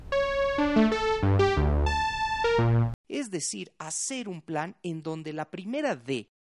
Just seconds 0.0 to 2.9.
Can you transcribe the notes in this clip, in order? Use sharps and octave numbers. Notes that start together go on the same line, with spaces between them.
C#5
D4
A3
A4
G2
G4
D2
A5
A#4
A#2